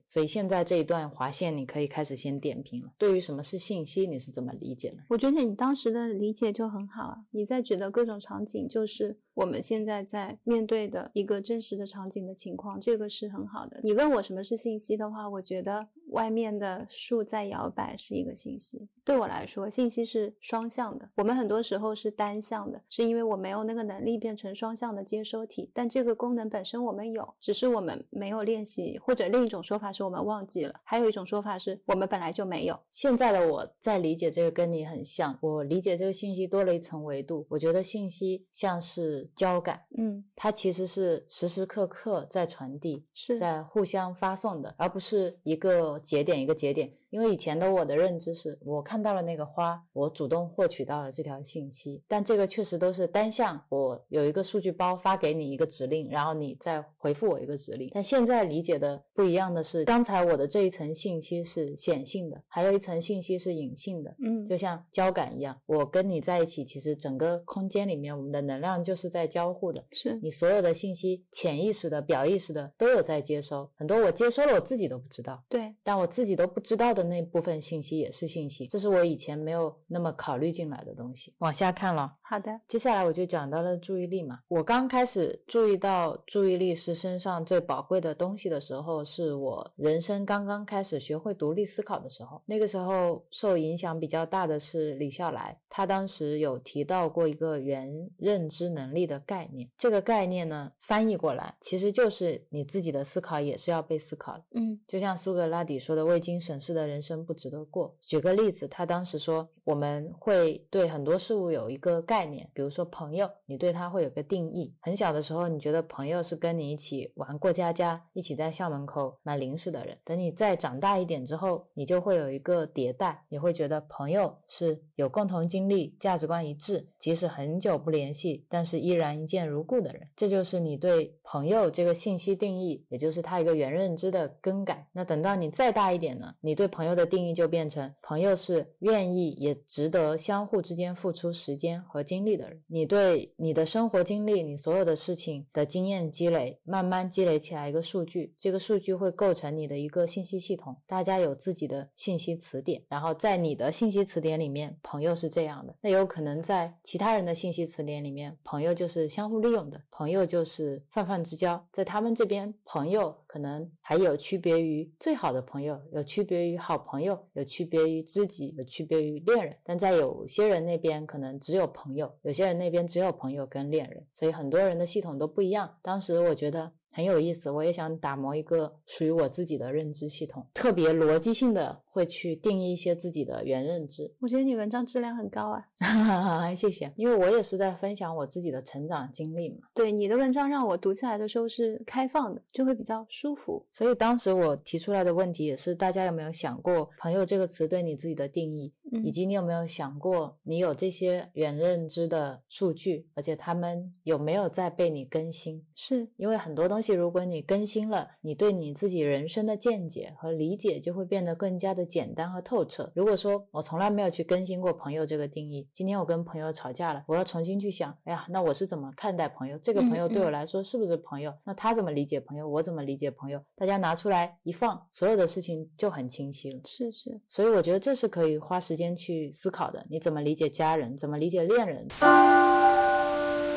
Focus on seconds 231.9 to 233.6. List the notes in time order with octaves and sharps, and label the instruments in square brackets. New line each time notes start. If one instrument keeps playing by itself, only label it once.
[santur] D4 F4 [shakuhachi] G5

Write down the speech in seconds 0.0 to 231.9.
所以现在这一段划线，你可以开始先点评了。对于什么是信息，你是怎么理解的？我觉得你当时的理解就很好啊，你在举的各种场景就是。我们现在在面对的一个真实的场景的情况，这个是很好的。你问我什么是信息的话，我觉得外面的树在摇摆是一个信息。对我来说，信息是双向的。我们很多时候是单向的，是因为我没有那个能力变成双向的接收体。但这个功能本身我们有，只是我们没有练习，或者另一种说法是我们忘记了。还有一种说法是我们本来就没有。现在的我在理解这个跟你很像，我理解这个信息多了一层维度。我觉得信息像是。交感，嗯，它其实是时时刻刻在传递，是在互相发送的，而不是一个节点一个节点。因为以前的我的认知是，我看到了那个花，我主动获取到了这条信息，但这个确实都是单向。我有一个数据包发给你一个指令，然后你再回复我一个指令。但现在理解的不一样的是，刚才我的这一层信息是显性的，还有一层信息是隐性的，嗯，就像交感一样，我跟你在一起，其实整个空间里面，我们的能量就是在交互的，是你所有的信息，潜意识的、表意识的都有在接收，很多我接收了，我自己都不知道，对，但我自己都不知道的。的那部分信息也是信息，这是我以前没有那么考虑进来的东西。往下看了，好的，接下来我就讲到了注意力嘛。我刚开始注意到注意力是身上最宝贵的东西的时候，是我人生刚刚开始学会独立思考的时候。那个时候受影响比较大的是李笑来，他当时有提到过一个原认知能力的概念。这个概念呢，翻译过来其实就是你自己的思考也是要被思考的。嗯，就像苏格拉底说的：“未经审视的人人生不值得过。”举个例子，他当时说，我们会对很多事物有一个概念，比如说朋友，你对他会有个定义。很小的时候，你觉得朋友是跟你一起玩过家家、一起在校门口买零食的人。等你再长大一点之后，你就会有一个迭代，你会觉得朋友是有共同经历、价值观一致，即使很久不联系，但是依然一见如故的人。这就是你对朋友这个信息定义，也就是他一个原认知的更改。那等到你再大一点呢，你对朋友的定义就变成朋友是愿意也值得相互之间付出时间和精力的人。你对你的生活经历、你所有的事情的经验积累，慢慢积累起来一个数据，这个数据会构成你的一个信息系统。大家有自己的信息词典，然后在你的信息词典里面，朋友是这样的。那有可能在其他人的信息词典里面，朋友就是相互利用的，朋友就是泛泛之交。在他们这边，朋友可能还有区别于最好的朋友，有区别于好朋友，有区别于知己，有区别于恋人。但在有些人那边，可能只有朋友；有些人那边只有朋友跟恋人。所以很多人的系统都不一样。当时我觉得。很有意思，我也想打磨一个属于我自己的认知系统，特别逻辑性的会去定义一些自己的原认知。我觉得你文章质量很高啊， 谢谢。因为我也是在分享我自己的成长经历嘛。对你的文章让我读起来的时候是开放的，就会比较舒服。所以当时我提出来的问题也是，大家有没有想过“朋友”这个词对你自己的定义，以及你有没有想过你有这些原认知的数据，而且他们有没有在被你更新？是因为很多东西。如果你更新了，你对你自己人生的见解和理解就会变得更加的简单和透彻。如果说我从来没有去更新过朋友这个定义，今天我跟朋友吵架了，我要重新去想，哎呀，那我是怎么看待朋友？这个朋友对我来说是不是朋友？那他怎么理解朋友？我怎么理解朋友？大家拿出来一放，所有的事情就很清晰了。是是，所以我觉得这是可以花时间去思考的。你怎么理解家人？怎么理解恋人？